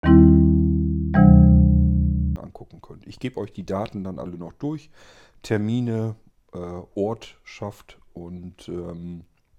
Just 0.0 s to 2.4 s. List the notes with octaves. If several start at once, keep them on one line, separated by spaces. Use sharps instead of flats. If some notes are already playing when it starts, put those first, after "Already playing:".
D#2 D#3 G3 C4 E4
D2 C3 E3 G3